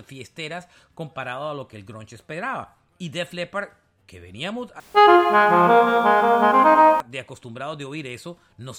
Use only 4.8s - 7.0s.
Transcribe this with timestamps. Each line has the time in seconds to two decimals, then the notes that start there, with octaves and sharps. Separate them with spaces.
4.96 G#4
5.08 F4
5.32 G#3
5.51 F3
5.68 A#3
5.86 A#3
6.04 G#3
6.22 A#3
6.41 G#3
6.53 C4
6.64 D#4
6.76 D#4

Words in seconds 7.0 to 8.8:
de acostumbrados de oír eso, nos